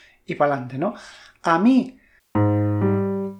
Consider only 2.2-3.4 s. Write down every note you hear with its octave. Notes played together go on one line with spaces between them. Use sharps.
G#2
G3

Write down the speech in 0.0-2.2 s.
y para adelante, ¿no? A mí